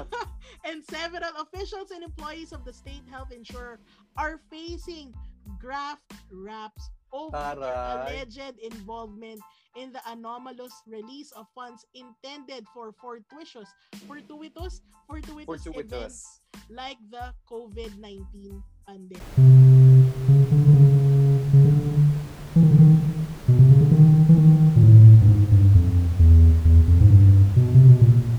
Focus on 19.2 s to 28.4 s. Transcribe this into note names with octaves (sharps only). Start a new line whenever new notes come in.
C3
C#3
D3
D3
C#3
C#3
D3
E3
D#3
D3
D#3
B2
C3
C#3
D3
D#3
E3
D#3
A#2
A2
G2
G#2
G2
F2
E2
E2
F2
G#2
G2
B2
C3
B2
A#2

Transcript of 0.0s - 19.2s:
and several officials and employees of the state health insurer are facing graft raps over Taray. alleged involvement in the anomalous release of funds intended for fortuitous fortuitous fortuitous, events Fortuitous. like the COVID-19 pandemic.